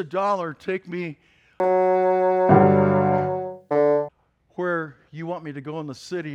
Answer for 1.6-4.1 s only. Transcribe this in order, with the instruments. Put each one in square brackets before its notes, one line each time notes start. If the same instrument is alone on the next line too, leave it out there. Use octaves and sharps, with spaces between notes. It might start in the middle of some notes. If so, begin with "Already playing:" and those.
Already playing: [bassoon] F#3
[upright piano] G2 D3 G3
[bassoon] D3